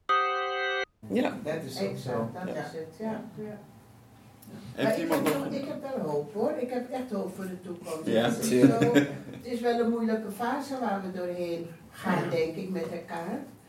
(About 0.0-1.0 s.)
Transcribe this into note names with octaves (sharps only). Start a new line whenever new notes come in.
G4 C5 F#5 D#6